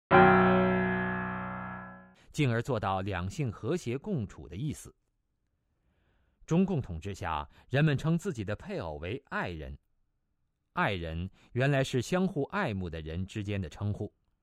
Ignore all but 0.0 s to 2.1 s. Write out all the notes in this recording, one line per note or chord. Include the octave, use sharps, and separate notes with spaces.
B1 F#2 G5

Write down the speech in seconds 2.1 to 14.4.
进而做到两性和谐共处的意思。中共统治下，人们称自己的配偶为爱人，爱人原来是相互爱慕的人之间的称呼，